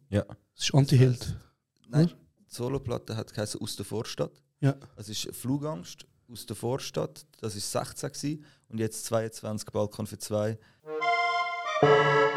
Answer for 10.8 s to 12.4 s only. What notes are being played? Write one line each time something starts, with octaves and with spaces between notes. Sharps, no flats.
D#3
F5 C6
D#5 D6
D3 A4 C#5 B5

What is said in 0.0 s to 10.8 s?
Ja. Das ist Anti-Held. Nein, die Soloplatte hat geheißen «Aus der Vorstadt». Ja. Das ist «Flugangst aus der Vorstadt», das ist 16 gewesen. und jetzt 22 «Balkon für zwei».